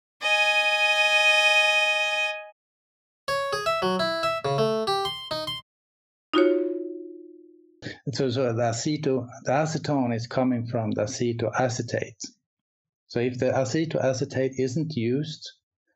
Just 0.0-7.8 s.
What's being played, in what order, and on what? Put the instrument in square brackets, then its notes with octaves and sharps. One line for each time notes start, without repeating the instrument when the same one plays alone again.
[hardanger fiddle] D#5 G#5
[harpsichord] C#5
G#4
E5
F#3
E4
E5
C#3
A3
G4
C6
D#4
C6
[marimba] D#4 F4 F#4 C#5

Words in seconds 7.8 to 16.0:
so, so the aceto, the acetone is coming from the acetoacetate. So if the acetoacetate isn't used